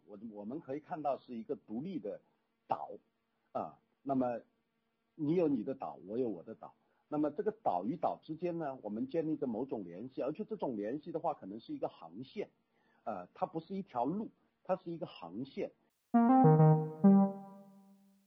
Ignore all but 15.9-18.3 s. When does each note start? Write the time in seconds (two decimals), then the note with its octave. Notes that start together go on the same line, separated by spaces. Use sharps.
16.14 A#3
16.29 C4
16.44 D#3
16.59 D#3
17.04 G3